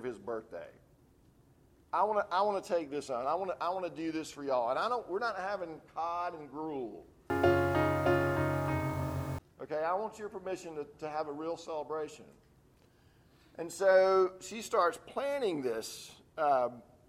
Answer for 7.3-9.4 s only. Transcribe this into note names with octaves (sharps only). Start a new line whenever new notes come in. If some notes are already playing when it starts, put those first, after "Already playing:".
Already playing: F#2 C#3 F4 G#4
F#1 C#4 F4
C#3 D#4
F#1 C#4 F4
F#1 D#4
F1 D#4
F1